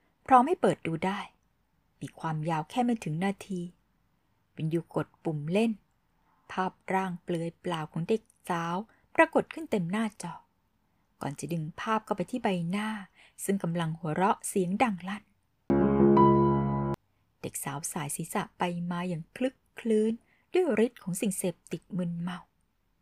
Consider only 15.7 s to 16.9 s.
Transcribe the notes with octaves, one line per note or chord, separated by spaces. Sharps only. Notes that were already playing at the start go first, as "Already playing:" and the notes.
Already playing: C#2 C#3
G#3
C#2
C#2 B5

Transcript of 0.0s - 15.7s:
พร้อมให้เปิดดูได้มีความยาวแค่ไม่ถึงนาทีเป็นอยู่กดปุ่มเล่นภาพร่างเปลือยเปล่าของเด็กสาวปรากฏขึ้นเต็มหน้าจอก่อนจะดึงภาพเข้าไปที่ใบหน้าซึ่งกำลังหัวเราะเสียงดังลั่น